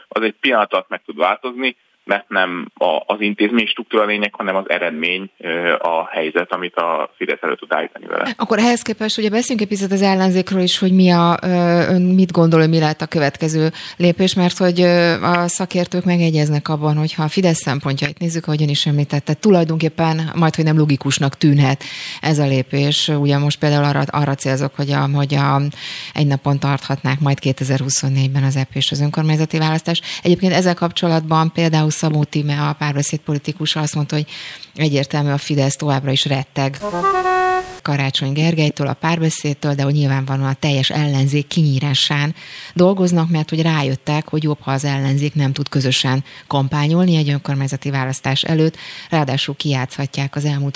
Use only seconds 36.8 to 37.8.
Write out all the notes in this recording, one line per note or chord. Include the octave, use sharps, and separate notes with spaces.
G#3
F3
G4
F#4
F#4